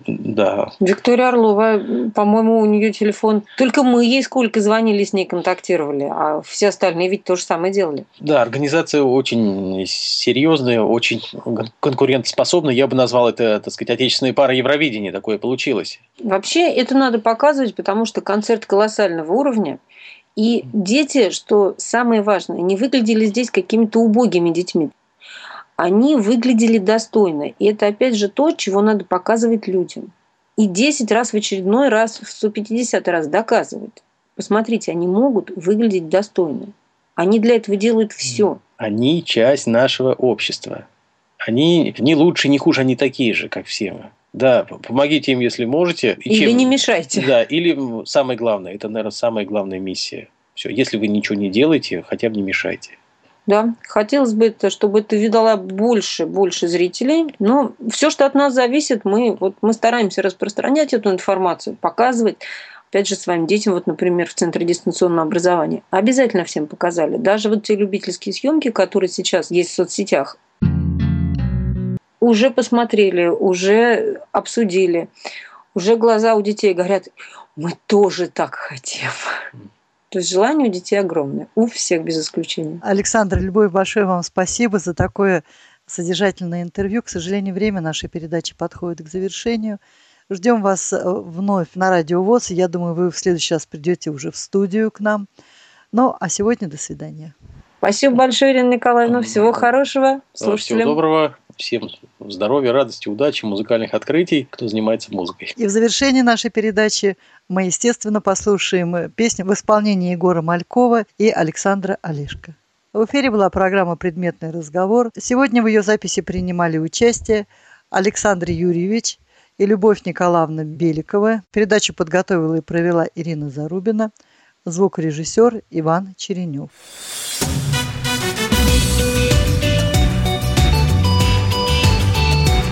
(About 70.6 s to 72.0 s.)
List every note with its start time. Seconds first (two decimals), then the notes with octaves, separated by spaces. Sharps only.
70.62 E2 C#3 F3 A3
70.99 E2 C#3 F3 A3
71.38 C2 B2 F#3
71.75 B2 F#3